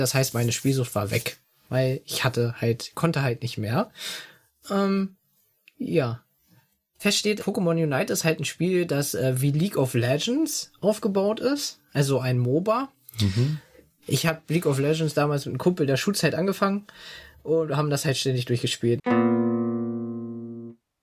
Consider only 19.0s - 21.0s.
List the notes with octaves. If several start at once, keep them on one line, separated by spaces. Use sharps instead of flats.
A#2 B3